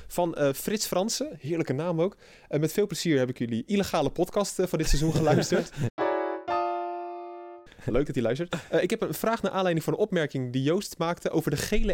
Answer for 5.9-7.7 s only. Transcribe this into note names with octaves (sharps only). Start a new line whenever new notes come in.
E4 F#4 G#4 C#5 D5 A#5
F4 D5 A5 D#6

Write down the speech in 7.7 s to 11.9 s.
Leuk dat hij luistert. Ik heb een vraag naar aanleiding van een opmerking die Joost maakte over de gele